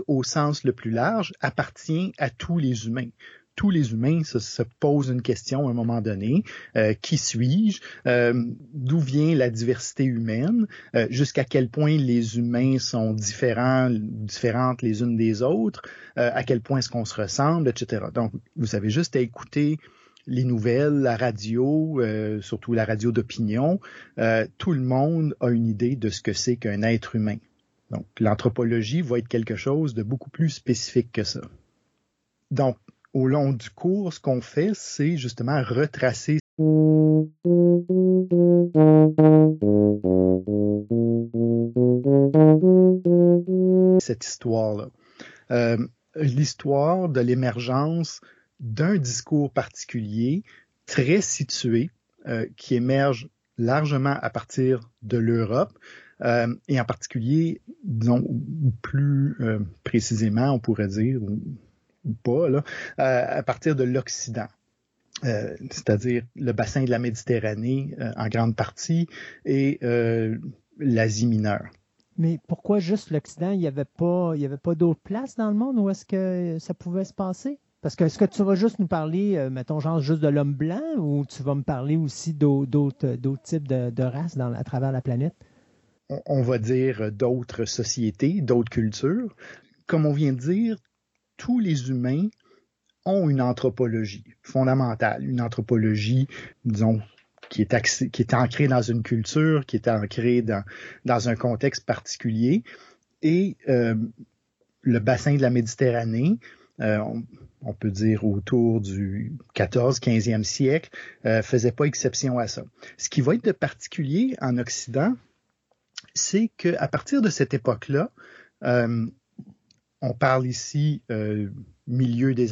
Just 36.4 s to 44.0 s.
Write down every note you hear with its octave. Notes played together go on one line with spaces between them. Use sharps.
D#3
F3
F#3
F3
D#3
D#3
G#2
F#2
G#2
A#2
A#2
B2
C#3
D#3
F#3
F3
F#3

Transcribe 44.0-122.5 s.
cette histoire-là. Euh, l'histoire de l'émergence d'un discours particulier très situé euh, qui émerge largement à partir de l'Europe euh, et en particulier, disons, plus précisément, on pourrait dire, ou, pas, là, à partir de l'Occident. c'est-à-dire le bassin de la Méditerranée en grande partie et l'Asie mineure. Mais pourquoi juste l'Occident? Il n'y avait pas, il y avait pas d'autres places dans le monde où est-ce que ça pouvait se passer? Parce que est-ce que tu vas juste nous parler, euh, mettons, genre juste de l'homme blanc ou tu vas me parler aussi d'autres, d'autres types de, races dans, à travers la planète? On, va dire d'autres sociétés, d'autres cultures. Comme on vient de dire, tous les humains ont une anthropologie fondamentale, une anthropologie, disons, qui est, qui est ancré dans une culture, qui est ancré dans, dans un contexte particulier. Et euh, le bassin de la Méditerranée, euh, on, peut dire autour du 14, 15e siècle, euh, faisait pas exception à ça. Ce qui va être de particulier en Occident, c'est que à partir de cette époque-là, euh, on parle ici milieu des